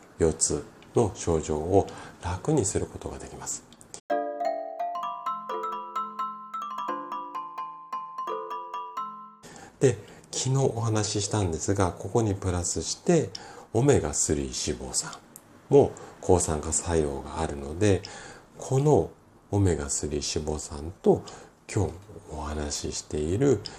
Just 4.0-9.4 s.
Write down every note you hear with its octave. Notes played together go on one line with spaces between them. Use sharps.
D4 F4 A4 D5 F5
F5
E5 G5
F5 A5
C6
B5 D6
C6 E6
F4 A4 C5 B5 D6
E6
B5 D6
C6 E6
C6 E6
E6
D6
C6
B5 D6
D4 F4 C5 A5 C6
B5 D6
A5 C6
A5 C6
A5 C6
C6
F4 A4 C5 B5 D6
B5 D6
B5 D6
C6 E6